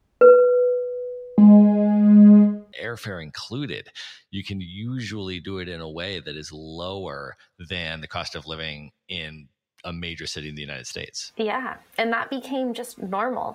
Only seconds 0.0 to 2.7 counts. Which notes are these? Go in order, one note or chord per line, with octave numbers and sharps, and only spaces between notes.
B4
G#3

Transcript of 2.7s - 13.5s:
airfare included, you can usually do it in a way that is lower than the cost of living in a major city in the United States. Yeah. And that became just normal